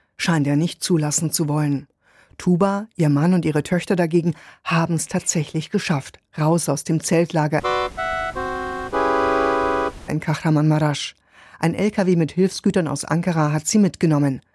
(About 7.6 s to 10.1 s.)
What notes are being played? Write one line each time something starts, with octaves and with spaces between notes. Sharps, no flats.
F#4 B4 D5 C6 D6 E6
E5 F#5
C4 F#4 C5
C#4 E4 G4 G#4 B4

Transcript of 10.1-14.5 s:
in Kahramanmaraş. Ein LKW mit Hilfsgütern aus Ankara hat sie mitgenommen,